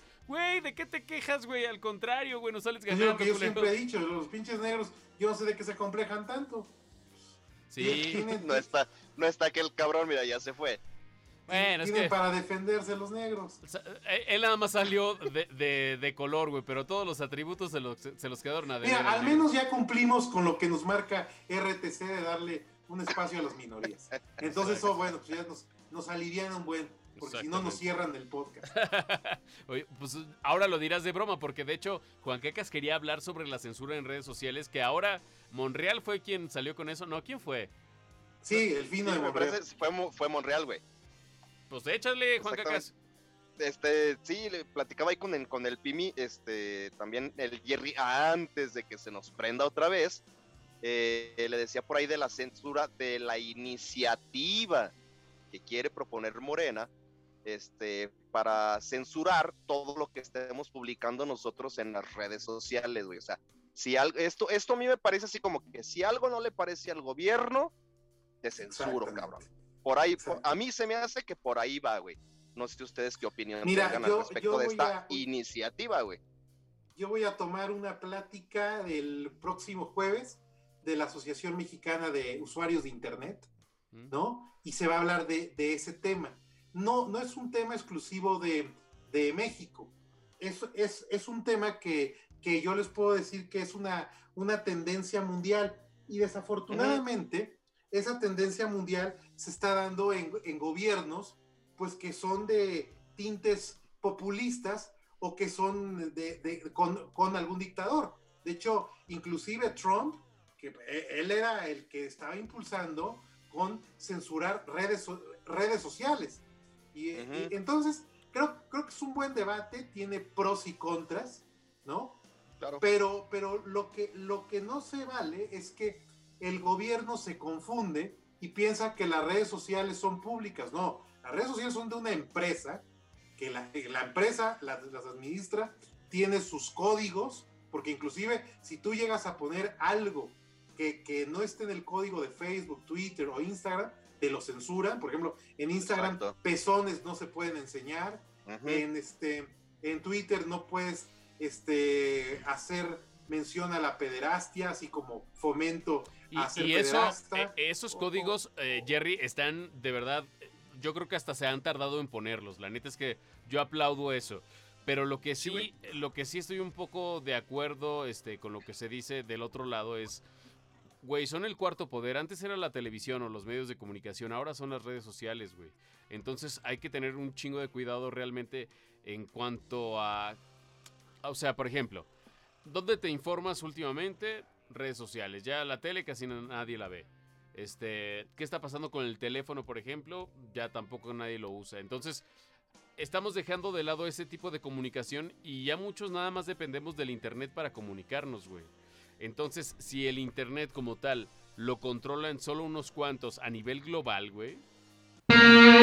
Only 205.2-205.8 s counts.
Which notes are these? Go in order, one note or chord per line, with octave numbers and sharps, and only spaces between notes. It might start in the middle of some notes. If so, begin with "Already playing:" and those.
A#3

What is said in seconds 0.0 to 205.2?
Güey, ¿de qué te quejas, güey? Al contrario, güey, no sales Es lo ganando. que yo siempre he dicho, los pinches negros, yo no sé de qué se complejan tanto. Sí, No está, no está aquel cabrón, mira, ya se fue. Bueno, es tienen que... para defenderse los negros. O sea, eh, él nada más salió de, de- de color, güey, pero todos los atributos se los, se los quedaron a Mira, al menos ya cumplimos con lo que nos marca RTC de darle un espacio a las minorías. Entonces, eso, bueno, pues ya nos, nos alivian un buen, porque si no nos cierran del podcast. Oye, pues ahora lo dirás de broma, porque de hecho Juan Quecas quería hablar sobre la censura en redes sociales, que ahora Monreal fue quien salió con eso. No, ¿quién fue? Sí, el fino Sí, de Monreal. fue, fue Monreal, güey. Pues échale, Juan Quecas. Este, sí, le platicaba ahí con el, con el Pimi, este, también el Jerry, antes de que se nos prenda otra vez, eh, le decía por ahí de la censura de la iniciativa que quiere proponer Morena, este, para censurar todo lo que estemos publicando nosotros en las redes sociales, güey. O sea, si algo, esto, esto a mí me parece así como que si algo no le parece al gobierno, te censuro, cabrón. Por ahí, por- a mí se me hace que por ahí va, güey. No sé ustedes qué opinión Mira, tengan yo- al respecto yo de voy esta a- iniciativa, güey. Yo voy a tomar una plática del próximo jueves de la Asociación Mexicana de Usuarios de Internet. ¿no? Y se va a hablar de, de ese tema. No, no es un tema exclusivo de, de México. Es, es, es un tema que, que yo les puedo decir que es una, una tendencia mundial. Y desafortunadamente, esa tendencia mundial se está dando en, en gobiernos, pues que son de tintes populistas o que son de, de- con, con algún dictador. De hecho, inclusive Trump, que eh, él era el que estaba impulsando con censurar redes, redes sociales. Y, Ujú. y entonces, creo, creo que es un buen debate, tiene pros y contras, ¿no? Claro. Pero, pero lo, que, lo que no se vale es que el gobierno se confunde y piensa que las redes sociales son públicas. No, las redes sociales son de una empresa, que la, empresa las, las administra, tiene sus códigos, porque inclusive si tú llegas a poner algo que, que no esté en el código de Facebook, Twitter o Instagram, te lo censuran. Por ejemplo, en Instagram Exacto. pezones no se pueden enseñar en este en Twitter no puedes este hacer mención a la pederastia así como fomento Y, a ser y eso, pederasta eh, esos o- códigos, eh, Jerry, están de verdad. eh, Yo creo que hasta se han tardado en ponerlos. La neta es que yo aplaudo eso. Pero lo que sí, güey. lo que sí estoy un poco de acuerdo este, con lo que se dice del otro lado es. Güey, son el cuarto poder. Antes era la televisión o los medios de comunicación, ahora son las redes sociales, güey. Entonces hay que tener un chingo de cuidado realmente en cuanto a... O sea, por ejemplo, ¿dónde te informas últimamente? Redes sociales. Ya la tele casi na- nadie la ve. Este, ¿qué está pasando con el teléfono, por ejemplo? Ya tampoco nadie lo usa. Entonces, estamos dejando de lado ese tipo de comunicación y ya muchos nada más dependemos del internet para comunicarnos, güey. Entonces, si el internet como tal lo controlan solo unos cuantos a nivel global, güey,